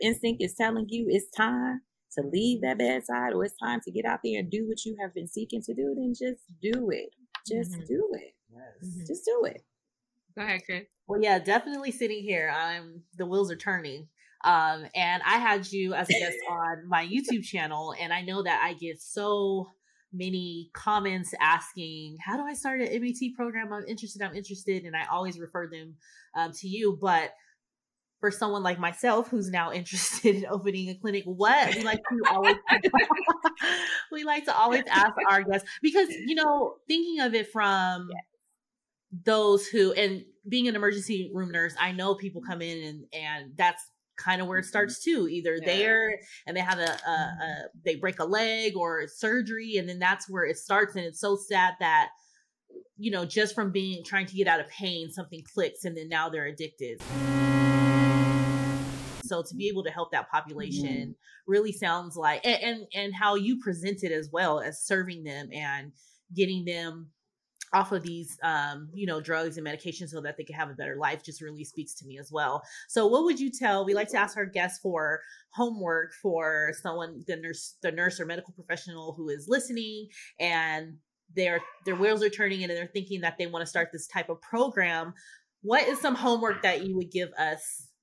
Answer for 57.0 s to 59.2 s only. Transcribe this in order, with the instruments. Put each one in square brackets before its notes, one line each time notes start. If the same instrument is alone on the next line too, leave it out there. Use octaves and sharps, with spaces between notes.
[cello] C3 C#4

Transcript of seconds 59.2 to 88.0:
So to be able to help that population really sounds like and, and and how you present it as well as serving them and getting them off of these um you know drugs and medications so that they can have a better life just really speaks to me as well. So what would you tell we like to ask our guests for homework for someone the nurse the nurse or medical professional who is listening and their their wheels are turning and they're thinking that they want to start this type of program what is some homework that you would give us